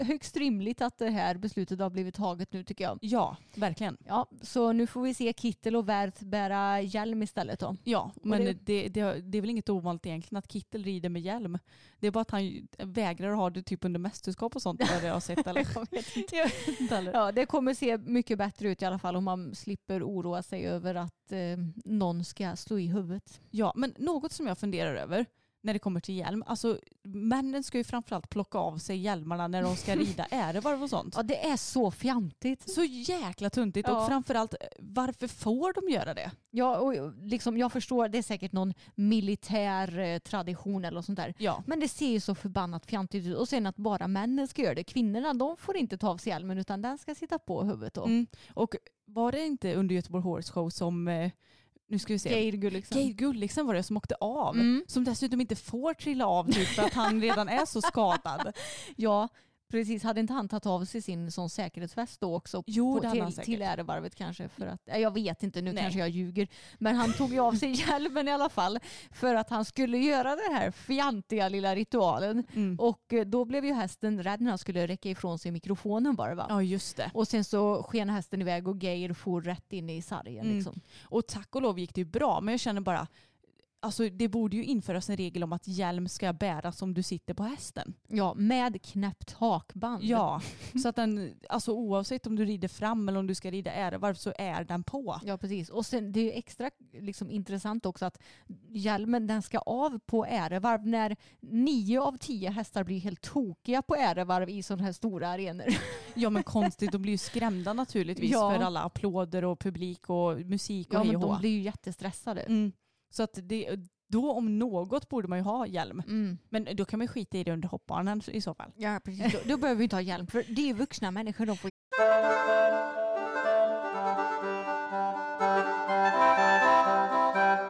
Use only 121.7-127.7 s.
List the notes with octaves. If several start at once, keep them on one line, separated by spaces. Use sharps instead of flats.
C5
A3 A4
C5
D4 C5
A4
C5
A3
D4
A3
D4 G4
A4
C5
A3 D5
D4
G4
G3 A4
A4
D4 G4
A4
G3 G4
D4
G3
D4
G3 A4
G4
D4
G3 C6
A5
C4 E4
G5
G5
G3 A5
C4 E4
G3
C4 E4
G3 G5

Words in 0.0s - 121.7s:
högst rimligt att det här beslutet har blivit taget nu tycker jag. Ja, verkligen. Ja, så nu får vi se Kittel och Werth bära hjälm istället då. Ja, men det- det... Det, det, är väl inget ovanligt egentligen att Kittel rider med hjälm. Det är bara att han vägrar ha det typ under mästerskap och sånt vad jag har sett. Eller? Ja, det kommer se mycket bättre ut i alla fall om man slipper oroa sig över att eh, någon ska slå i huvudet. Ja, men något som jag funderar över när det kommer till hjälm. Alltså männen ska ju framförallt plocka av sig hjälmarna när de ska rida ärevarv och sånt. Ja, det är så fjantigt. Så jäkla tuntigt Ja. och framförallt varför får de göra det? Ja, och liksom, jag förstår, det är säkert någon militär eh, tradition eller sånt där. Ja. Men det ser ju så förbannat fjantigt ut. Och sen att bara männen ska göra det. Kvinnorna de får inte ta av sig hjälmen utan den ska sitta på huvudet då. Mm. Och var det inte under Göteborg Horse Show som, eh, nu ska vi se, Geir Gulliksen. Geir Gulliksen var det som åkte av. Mm. Som dessutom inte får trilla av typ för att han redan är så skadad. Ja, Precis, hade inte han tagit av sig sin sån säkerhetsväst då också? Jo, på, det hade han till, säkert. till ärevarvet kanske? För att, ja, jag vet inte, nu Nej. kanske jag ljuger. Men han tog ju av sig hjälmen i alla fall för att han skulle göra den här fjantiga lilla ritualen. Mm. Och eh, då blev ju hästen rädd när han skulle räcka ifrån sig mikrofonen bara va? Ja just det. Och sen så sken hästen iväg och Geir for rätt in i sargen. Mm. Liksom. Och tack och lov gick det ju bra men jag känner bara Alltså det borde ju införas en regel om att hjälm ska bäras om du sitter på hästen. Ja, med knäppt hakband. Ja, så att den, alltså oavsett om du rider fram eller om du ska rida ärevarv så är den på. Ja precis. Och sen det är ju extra liksom, intressant också att hjälmen den ska av på ärevarv när nio av tio hästar blir helt tokiga på ärevarv i sådana här stora arenor. Ja men konstigt, de blir ju skrämda naturligtvis Ja. för alla applåder och publik och musik och Ja men de blir ju jättestressade. mm. Så att det, då om något borde man ju ha hjälm. Mm. Men då kan man skita i det under hoppbanan i så fall. Ja precis, då, då behöver vi inte ha hjälm för det är ju vuxna människor, de får